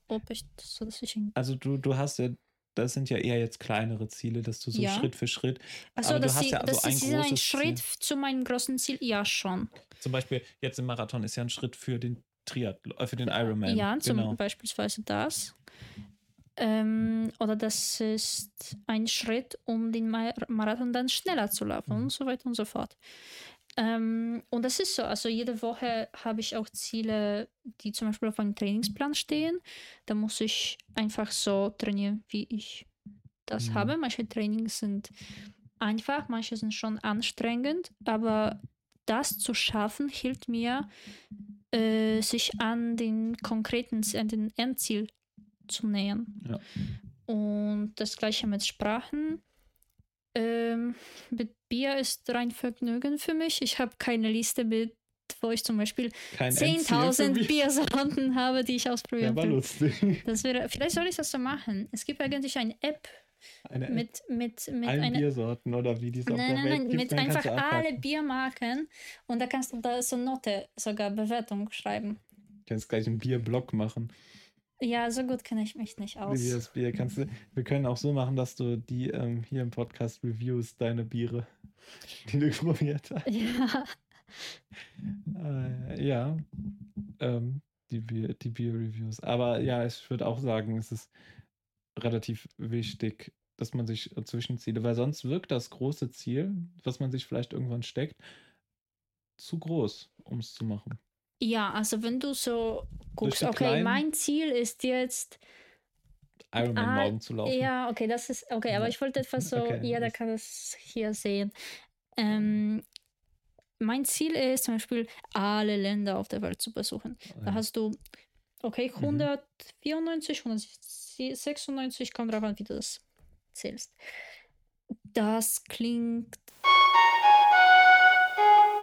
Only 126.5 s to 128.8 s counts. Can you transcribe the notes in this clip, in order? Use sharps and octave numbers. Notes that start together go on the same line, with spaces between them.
C#6
A#5
G#5
F#5
G#4